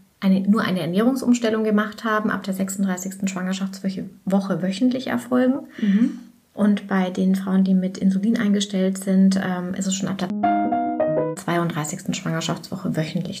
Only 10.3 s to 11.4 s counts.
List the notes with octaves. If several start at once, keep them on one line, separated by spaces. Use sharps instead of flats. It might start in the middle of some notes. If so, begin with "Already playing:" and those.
Already playing: G#3
D#4 F5
B3
F5
D#4
D#5
D#3
B4